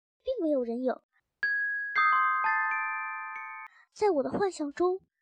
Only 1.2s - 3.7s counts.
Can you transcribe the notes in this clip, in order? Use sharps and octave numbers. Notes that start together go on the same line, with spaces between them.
G#6
D#6 E6 G6 C7
C6 G6
A5 A6 C7
D7
C#7